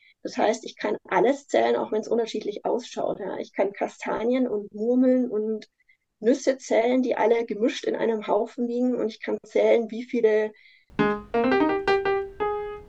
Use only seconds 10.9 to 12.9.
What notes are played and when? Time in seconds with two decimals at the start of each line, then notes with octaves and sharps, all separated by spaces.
10.99 G#3
11.34 A#3
11.44 C4
11.51 G4
11.60 D#4
11.69 G4
11.87 G4
12.05 G4
12.40 G#4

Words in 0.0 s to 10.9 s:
Das heißt, ich kann alles zählen, auch wenn es unterschiedlich ausschaut. Ja. Ich kann Kastanien und Murmeln und Nüsse zählen, die alle gemischt in einem Haufen liegen und ich kann zählen, wie viele,